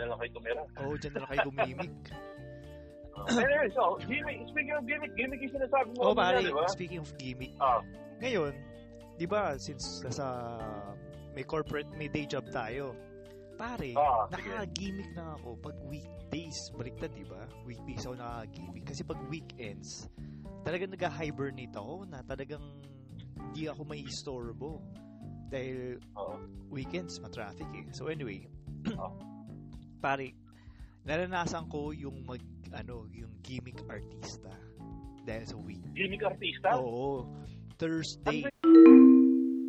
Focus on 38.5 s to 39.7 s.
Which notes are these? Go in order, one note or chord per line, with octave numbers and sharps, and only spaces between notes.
E4
A#4
C4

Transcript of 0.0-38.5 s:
na lang kayo tumira. Oo, oh, dyan na lang kayo gumimik. anyway, so, gimmick, speaking of gimmick, gimmick yung sinasabi mo. Oo, oh, pare, di ba? speaking of gimmick, Ah, ngayon, di ba, since nasa may corporate, may day job tayo. Pare, Ah, sige. nakaka-gimmick na ako pag weekdays. Baliktad, di ba? Weekdays ako nakaka-gimmick. Kasi pag weekends, talagang nag-hibernate ako na talagang hindi ako may istorbo. Dahil Oo. weekends, matraffic eh. So anyway, Oh. pare, naranasan ko yung mag, ano, yung gimmick artista. Dahil sa week. Gimmick artista? Oo. Ano Thursday. ba